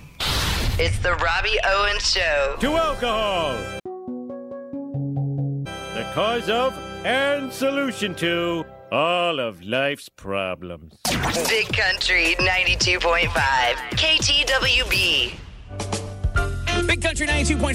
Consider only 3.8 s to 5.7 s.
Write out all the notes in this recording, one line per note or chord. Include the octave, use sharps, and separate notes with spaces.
F#4
B3
C#5
C#5
C#4
C#3
C#3
C#3